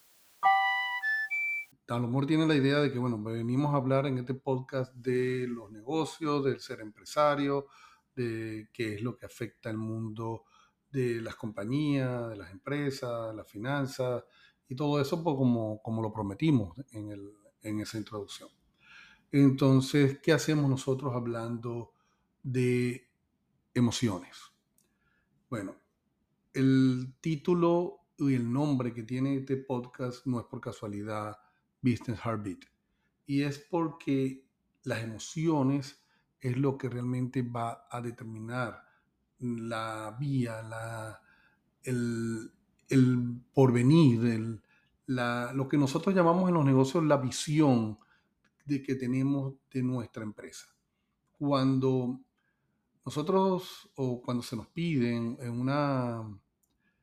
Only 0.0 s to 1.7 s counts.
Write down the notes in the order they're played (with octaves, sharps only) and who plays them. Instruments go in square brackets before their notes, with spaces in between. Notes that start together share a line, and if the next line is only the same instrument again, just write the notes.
[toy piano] G5 D6 [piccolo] B5
[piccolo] A6
D7